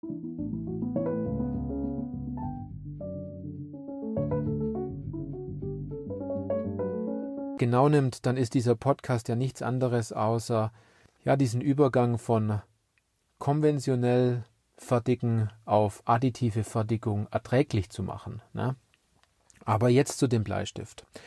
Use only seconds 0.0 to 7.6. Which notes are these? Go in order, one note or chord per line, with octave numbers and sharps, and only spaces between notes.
E4
E3 D4
B3 E4
A1 D4
E3 E4
A1 F#4
B3
E3 C#5
A2 B4
C#2
B3
C#2
C#3
B3
B3
C#2
B3
A5
G1 G5
G1
G1
D3
F#2 D5
D3
F#2
D3
D3
C#4
C#4
A3
D2 C#5
D2 B4
D2 A4
A3 A4
C#3 F#4
G1
G1
E4
C#3
C#3 F#4
G1
G1 G4
C#3
C#4 A4
G2 B4
C#4
C#5
G2
A3 C#5
G2
F#3 B4
A3
C#4
C#4
C#4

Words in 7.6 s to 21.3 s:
genau nimmt, dann ist dieser Podcast ja nichts anderes außer ja diesen Übergang von konventionell fertigen auf additive Fertigung erträglich zu machen. Ne? Aber jetzt zu dem Bleistift.